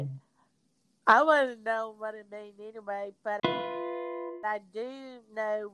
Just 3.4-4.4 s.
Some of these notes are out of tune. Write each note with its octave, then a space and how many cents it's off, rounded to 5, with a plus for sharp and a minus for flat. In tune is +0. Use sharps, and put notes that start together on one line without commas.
F4 +0 B4 +0 E5 -15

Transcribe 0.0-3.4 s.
Mhm. I wouldn't know what it means anyway, but